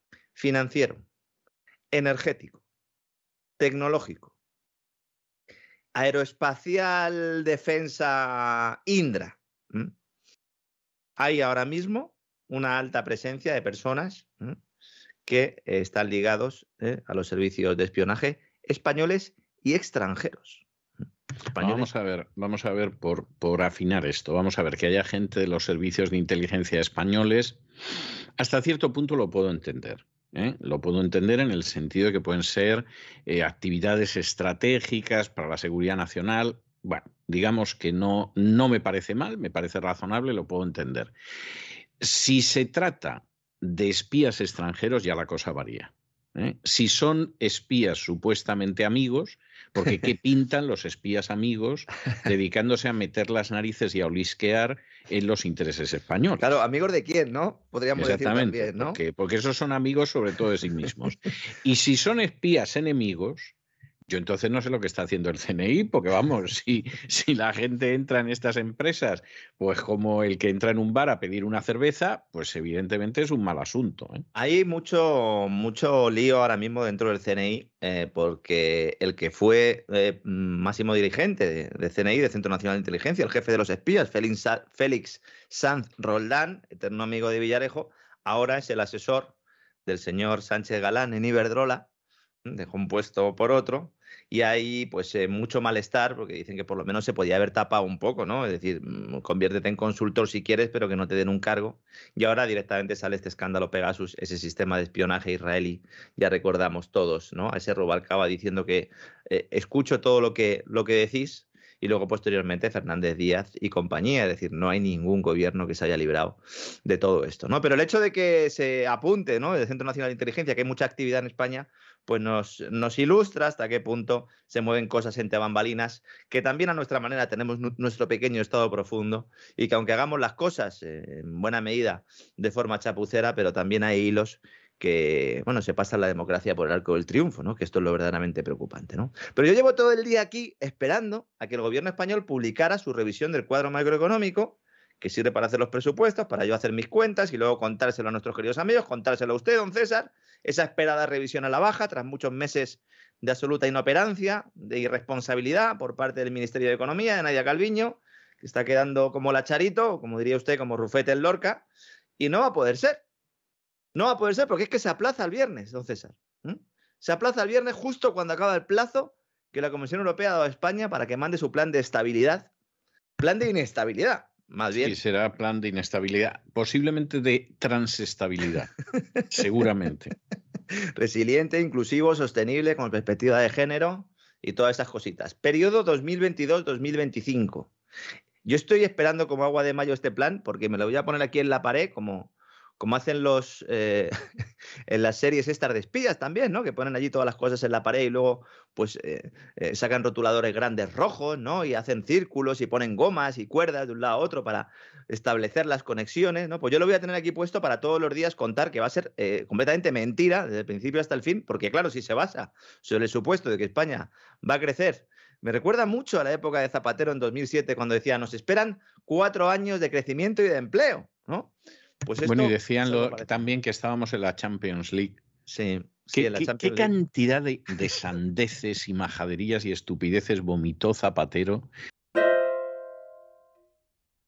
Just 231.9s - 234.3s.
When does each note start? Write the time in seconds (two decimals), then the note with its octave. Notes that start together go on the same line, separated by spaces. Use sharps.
232.15 F4 C5 D#5 E5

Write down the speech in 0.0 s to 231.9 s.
financiero, energético, tecnológico, aeroespacial, defensa, Indra. Hay ahora mismo una alta presencia de personas que están ligados ¿eh? a los servicios de espionaje españoles y extranjeros. Vamos a ver, vamos a ver por, por afinar esto. Vamos a ver que haya gente de los servicios de inteligencia españoles. Hasta cierto punto lo puedo entender. ¿Eh? Lo puedo entender en el sentido de que pueden ser eh, actividades estratégicas para la seguridad nacional. Bueno, digamos que no, no me parece mal, me parece razonable, lo puedo entender. Si se trata de espías extranjeros, ya la cosa varía. ¿Eh? Si son espías supuestamente amigos, porque ¿qué pintan los espías amigos dedicándose a meter las narices y a olisquear en los intereses españoles? Claro, amigos de quién, ¿no? Podríamos decir también, ¿no? Porque, porque esos son amigos sobre todo de sí mismos. Y si son espías enemigos, yo entonces no sé lo que está haciendo el CNI, porque vamos, si, si la gente entra en estas empresas, pues como el que entra en un bar a pedir una cerveza, pues evidentemente es un mal asunto. ¿eh? Hay mucho, mucho lío ahora mismo dentro del CNI, eh, porque el que fue eh, máximo dirigente de, CNI, de Centro Nacional de Inteligencia, el jefe de los espías, Félix, Félix Sanz Roldán, eterno amigo de Villarejo, ahora es el asesor del señor Sánchez Galán en Iberdrola dejó un puesto por otro y hay pues eh, mucho malestar porque dicen que por lo menos se podía haber tapado un poco, ¿no? Es decir, mm, conviértete en consultor si quieres, pero que no te den un cargo. Y ahora directamente sale este escándalo Pegasus, ese sistema de espionaje israelí, ya recordamos todos, ¿no? A ese Robalcaba diciendo que eh, escucho todo lo que, lo que decís, y luego posteriormente Fernández Díaz y compañía, es decir, no hay ningún gobierno que se haya librado de todo esto, ¿no? Pero el hecho de que se apunte, ¿no? El Centro Nacional de Inteligencia, que hay mucha actividad en España, pues nos, nos, ilustra hasta qué punto se mueven cosas entre bambalinas, que también a nuestra manera tenemos nuestro pequeño estado profundo y que aunque hagamos las cosas eh, en buena medida de forma chapucera, pero también hay hilos que, bueno, se pasa la democracia por el arco del triunfo, ¿no? Que esto es lo verdaderamente preocupante, ¿no? Pero yo llevo todo el día aquí esperando a que el gobierno español publicara su revisión del cuadro macroeconómico que sirve para hacer los presupuestos, para yo hacer mis cuentas y luego contárselo a nuestros queridos amigos, contárselo a usted, don César, esa esperada revisión a la baja tras muchos meses de absoluta inoperancia, de irresponsabilidad por parte del Ministerio de Economía, de Nadia Calviño, que está quedando como la Charito, como diría usted, como Rufete el Lorca, y no va a poder ser. No va a poder ser porque es que se aplaza el viernes, don César. Se aplaza el viernes justo cuando acaba el plazo que la Comisión Europea ha dado a España para que mande su plan de estabilidad. Plan de inestabilidad, más bien. Sí, será plan de inestabilidad, posiblemente de transestabilidad, seguramente. Resiliente, inclusivo, sostenible, con perspectiva de género y todas esas cositas. Periodo 2022-2025. Yo estoy esperando como agua de mayo este plan porque me lo voy a poner aquí en la pared como, como hacen los eh, en las series estas de espías también, ¿no? Que ponen allí todas las cosas en la pared y luego pues eh, eh, sacan rotuladores grandes rojos, ¿no? Y hacen círculos y ponen gomas y cuerdas de un lado a otro para establecer las conexiones, ¿no? Pues yo lo voy a tener aquí puesto para todos los días contar que va a ser completamente mentira desde el principio hasta el fin, porque claro, si se basa sobre el supuesto de que España va a crecer me recuerda mucho a la época de Zapatero en 2007, cuando decía, nos esperan cuatro años de crecimiento y de empleo, ¿no? Pues bueno, y decían también que estábamos en la Champions League. Sí. ¿Qué, cantidad de, sandeces y majaderías y estupideces vomitó Zapatero